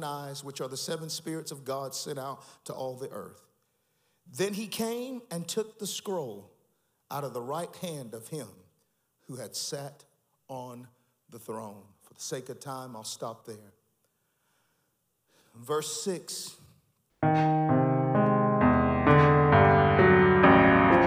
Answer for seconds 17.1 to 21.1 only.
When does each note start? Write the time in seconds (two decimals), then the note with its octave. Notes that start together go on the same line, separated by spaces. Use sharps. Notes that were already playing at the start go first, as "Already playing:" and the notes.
17.23 D#3
17.69 C3
18.15 G#3
18.61 E2
19.07 D3
19.52 G2
19.99 F#3
20.43 A1
20.90 F3